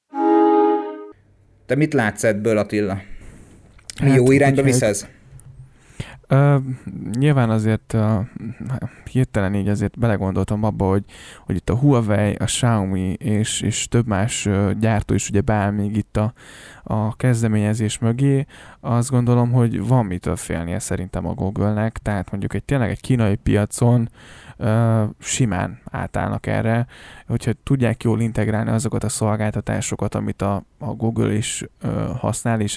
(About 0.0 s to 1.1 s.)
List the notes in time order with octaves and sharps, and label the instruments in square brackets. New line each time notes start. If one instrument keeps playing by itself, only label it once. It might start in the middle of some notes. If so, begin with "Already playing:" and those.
[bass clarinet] C#4 [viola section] D#4 G#4 [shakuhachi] E4